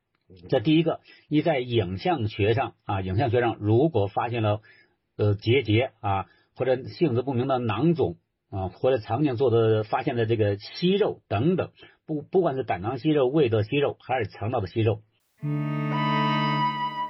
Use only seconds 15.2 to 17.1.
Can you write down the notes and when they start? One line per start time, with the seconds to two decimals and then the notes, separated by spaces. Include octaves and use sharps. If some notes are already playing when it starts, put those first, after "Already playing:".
15.43 D3 A3 D#4
15.94 B5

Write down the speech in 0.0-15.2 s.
这第一个，你在影像学上啊，影像学上如果发现了呃结节啊。或者性质不明的囊肿啊，或者常见做的发现的这个息肉等等，不不管是胆囊息肉、胃的息肉还是肠道的息肉